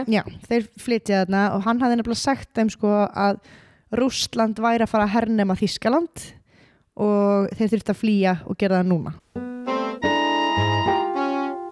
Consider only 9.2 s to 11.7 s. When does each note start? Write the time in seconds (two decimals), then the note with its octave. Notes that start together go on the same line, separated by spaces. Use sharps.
9.35 B3
9.68 G3 A3 C4
10.03 G#3 D4 E4 A4 A#5
10.57 G#2
10.86 F4 G4 G5
11.16 C#4